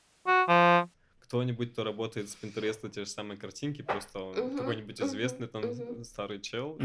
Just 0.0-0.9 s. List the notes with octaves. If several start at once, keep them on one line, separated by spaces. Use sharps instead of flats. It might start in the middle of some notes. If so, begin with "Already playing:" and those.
F#4
F3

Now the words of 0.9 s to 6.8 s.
кто-нибудь, кто работает с Pinterest, те же самые картинки, просто uh-huh, какой-нибудь uh-huh, известный там uh-huh. старый чел uh-huh.